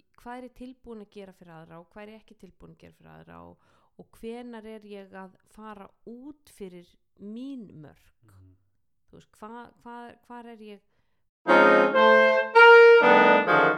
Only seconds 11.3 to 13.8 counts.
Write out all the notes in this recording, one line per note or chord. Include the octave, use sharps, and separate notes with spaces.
F3 G#3 C4 C#4 D#4
A3 C5
A#4
D#3 G3 A3 B3 D4 D#4
F#2 D3 D#3 F3 F#4 G#4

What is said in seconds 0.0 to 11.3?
hvað er ég tilbúin að gera fyrir aðra og hvað er ég ekki tilbúin að gera fyrir aðra og, og hvenar er ég að fara út fyrir mín mörg Mhm. þú veist, hvað hva, hva er ég